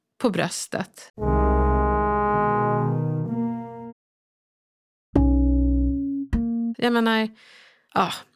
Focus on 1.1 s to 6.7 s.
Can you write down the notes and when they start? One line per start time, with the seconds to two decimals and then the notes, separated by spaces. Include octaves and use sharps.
1.20 C2 C3 D#3 G#3
2.26 B2 D#3
3.27 A#3
5.15 B1 C#4
6.33 A#3